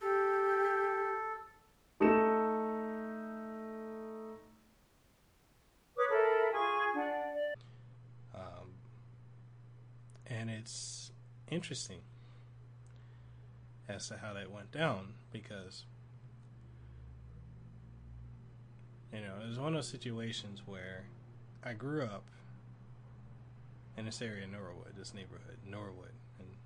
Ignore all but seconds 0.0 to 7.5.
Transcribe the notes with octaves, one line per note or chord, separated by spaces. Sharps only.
G4 A4
A3 D#4 A4 E5 C#7 E7
B4 C#5 D6 D#6
A4 A#4 E5 B5
F4 G#4 G#5 C#6
D4 D5 F#5
D5